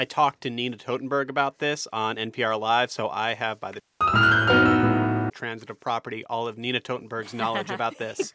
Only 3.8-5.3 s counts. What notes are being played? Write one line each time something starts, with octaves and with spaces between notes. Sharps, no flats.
D#6
E6
A2 F6
F#6
G6
F#3 B3 D#4 F6
E6
A2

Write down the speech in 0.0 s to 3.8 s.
I talked to Nina Totenberg about this on NPR Live, so I have, by the